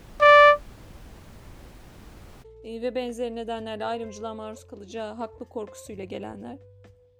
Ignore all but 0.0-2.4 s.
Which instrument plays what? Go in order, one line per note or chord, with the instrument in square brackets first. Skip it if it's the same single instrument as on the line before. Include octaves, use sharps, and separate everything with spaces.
[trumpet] D5